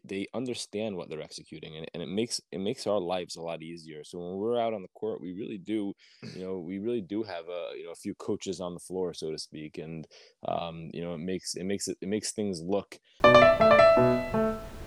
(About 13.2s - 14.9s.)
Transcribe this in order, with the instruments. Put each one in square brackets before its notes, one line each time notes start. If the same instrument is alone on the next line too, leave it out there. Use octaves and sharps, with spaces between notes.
[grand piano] B2 D5
D5
E5
A3 E5
D5
E5
B2
A3